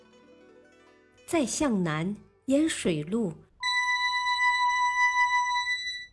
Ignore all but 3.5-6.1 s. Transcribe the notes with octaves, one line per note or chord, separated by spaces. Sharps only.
B5 B6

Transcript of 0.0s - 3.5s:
再向南沿水路